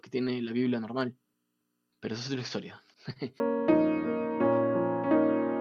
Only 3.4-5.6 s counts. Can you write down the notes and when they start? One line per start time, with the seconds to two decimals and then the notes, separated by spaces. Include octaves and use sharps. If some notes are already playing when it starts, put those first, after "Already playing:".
Already playing: A#3 C#4
3.68 F3 D#4
4.04 A#3
4.40 A#2 C#4
4.75 F3
5.04 C#4
5.11 A#3 D#4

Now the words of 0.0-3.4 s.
que tiene la Biblia normal. Pero eso es otra historia.